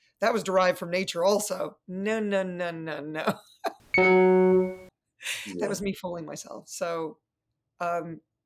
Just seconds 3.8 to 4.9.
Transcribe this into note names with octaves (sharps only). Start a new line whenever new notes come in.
F#3 C#7